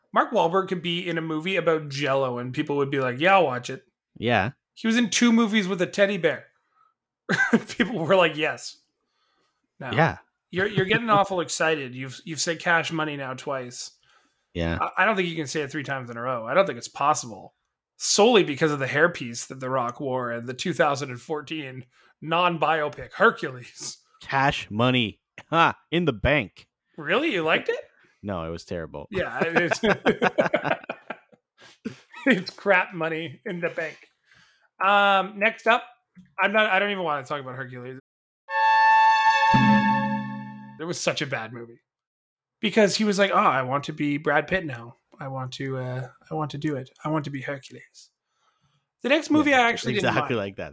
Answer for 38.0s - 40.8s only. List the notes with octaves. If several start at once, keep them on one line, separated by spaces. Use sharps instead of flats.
C#5 A5
C3 G#3 C4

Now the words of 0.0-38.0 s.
Mark Wahlberg could be in a movie about Jello, and people would be like, "Yeah, I'll watch it." Yeah, He was in two movies with a teddy bear. people were like, "Yes." Now, yeah, You're you're getting awful excited. You've you've said cash money now twice. yeah. I, I don't think you can say it three times in a row. I don't think it's possible. Solely because of the hairpiece that The Rock wore in the 2014 non-biopic Hercules. Cash money, ha, in the bank. Really, you liked it? No, it was terrible. Yeah, it's it's crap money in the bank. Um, next up, I'm not. I don't even want to talk about Hercules.